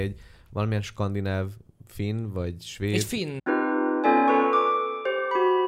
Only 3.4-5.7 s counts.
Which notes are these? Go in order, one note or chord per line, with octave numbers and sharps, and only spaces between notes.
C4 D#4 F4 G4 B4
B3 C#4 F4 A4 D5 G#5
A4 B4 C#6
D6
G4 C5
F#4 B5